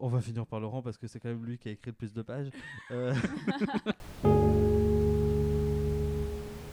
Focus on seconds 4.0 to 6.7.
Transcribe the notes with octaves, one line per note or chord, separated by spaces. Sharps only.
G1 D2 G#4